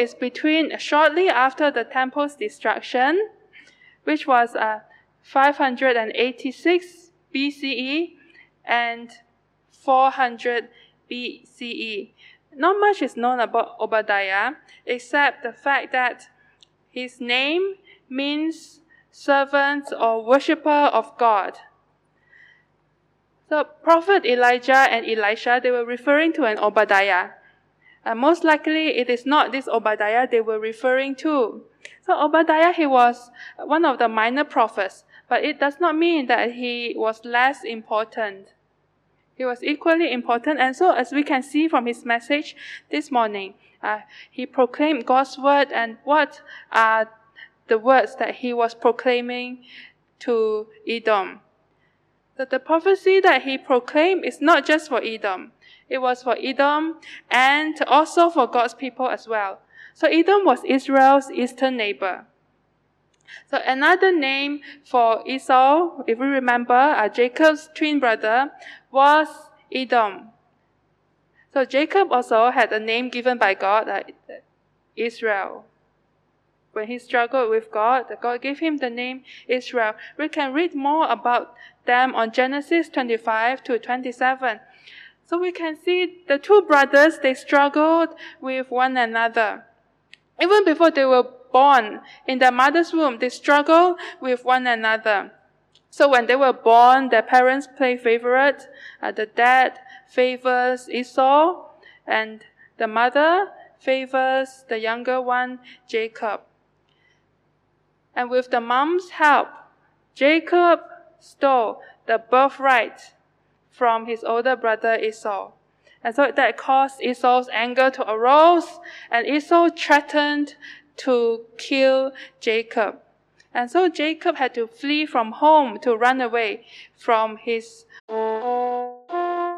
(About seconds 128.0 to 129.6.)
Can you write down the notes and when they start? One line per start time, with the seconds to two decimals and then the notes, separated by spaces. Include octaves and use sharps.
128.11 A3
128.44 B3
129.11 F4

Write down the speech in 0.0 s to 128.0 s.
is between shortly after the temple's destruction, which was uh, 586 BCE and 400 BCE. Not much is known about Obadiah except the fact that his name means servant or worshipper of God. So prophet Elijah and Elisha, they were referring to an Obadiah. And most likely it is not this Obadiah they were referring to. So Obadiah, he was one of the minor prophets, but it does not mean that he was less important. He was equally important. And so as we can see from his message this morning, uh, he proclaimed God's word and what are the words that he was proclaiming to Edom. So the prophecy that he proclaimed is not just for Edom. It was for Edom and also for God's people as well. So Edom was Israel's eastern neighbor. So another name for Esau, if we remember, uh, Jacob's twin brother, was Edom. So Jacob also had a name given by God, uh, Israel. When he struggled with God, God gave him the name Israel. We can read more about them on Genesis 25 to 27. So we can see the two brothers, they struggled with one another. Even before they were born in their mother's womb, they struggled with one another. So when they were born, their parents play favorite. Uh, the dad favors Esau, and the mother favors the younger one, Jacob. And with the mom's help, Jacob stole the birthright from his older brother Esau. And so that caused Esau's anger to arouse, and Esau threatened to kill Jacob. And so Jacob had to flee from home to run away from his